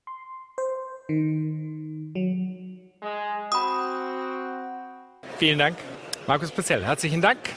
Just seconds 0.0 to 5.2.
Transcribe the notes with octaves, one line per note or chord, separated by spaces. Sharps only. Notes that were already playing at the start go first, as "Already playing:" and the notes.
C6
C5
D#3
F#3
G#3
C4 F#4 B5 D#6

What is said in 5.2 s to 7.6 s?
Vielen Dank. Markus Pizzell, herzlichen Dank.